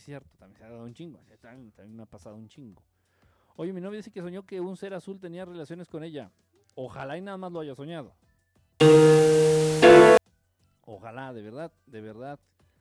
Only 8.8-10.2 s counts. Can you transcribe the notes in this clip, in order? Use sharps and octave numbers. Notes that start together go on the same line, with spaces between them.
D#3
A3 F4 B4 C#5